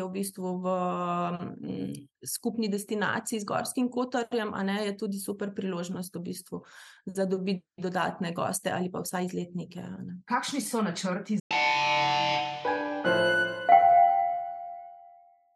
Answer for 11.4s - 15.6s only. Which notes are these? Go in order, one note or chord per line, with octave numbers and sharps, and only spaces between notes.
F#5 A5
D4 B4 G5 G#5
A2 F3 C5 F#6
F5 G5